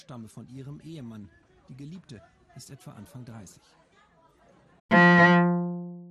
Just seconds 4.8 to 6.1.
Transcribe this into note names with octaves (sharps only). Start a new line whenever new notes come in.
F3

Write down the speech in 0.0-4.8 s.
stamme von ihrem Ehemann. Die Geliebte ist etwa Anfang 30.